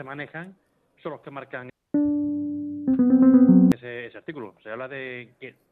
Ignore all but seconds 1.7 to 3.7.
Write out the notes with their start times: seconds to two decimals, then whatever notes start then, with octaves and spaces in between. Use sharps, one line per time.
1.94 D4
2.88 C4
2.99 B3
3.10 C4
3.23 C4
3.34 B3
3.49 F#3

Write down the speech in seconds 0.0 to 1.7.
manejan son los que marcan